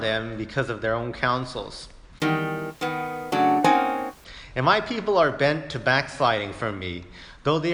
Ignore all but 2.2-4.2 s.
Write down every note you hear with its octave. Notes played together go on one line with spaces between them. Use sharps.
E2 D#3 G3
D#3 B3
C#3 F#3 A3 D4 F#4
A#3 C4 C#4 D#4 F#5 G#5